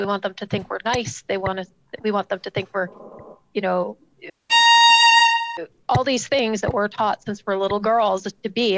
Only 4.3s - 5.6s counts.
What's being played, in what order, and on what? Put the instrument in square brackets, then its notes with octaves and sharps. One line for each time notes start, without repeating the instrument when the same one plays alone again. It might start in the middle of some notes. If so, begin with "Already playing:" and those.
[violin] A#5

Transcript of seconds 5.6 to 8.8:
all these things that we're taught since we're little girls to be.